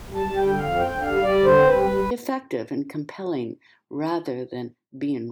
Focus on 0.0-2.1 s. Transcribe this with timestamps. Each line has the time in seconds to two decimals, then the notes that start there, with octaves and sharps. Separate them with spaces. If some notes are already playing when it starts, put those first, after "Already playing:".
0.09 G3
0.15 A5
0.26 G3
0.37 G5
0.42 D3
0.58 F2 F5
0.75 C4
0.80 G5
0.91 D3
1.01 F5
1.07 G3
1.23 G3 D5
1.40 D3
1.45 C5
1.57 C4
1.67 B4
1.72 G3
1.89 G3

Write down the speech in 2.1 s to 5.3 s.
effective and compelling rather than being